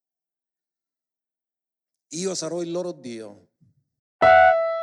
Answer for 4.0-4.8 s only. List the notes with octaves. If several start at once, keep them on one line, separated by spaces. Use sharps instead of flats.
E5 F#5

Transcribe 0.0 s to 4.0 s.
Io sarò il loro Dio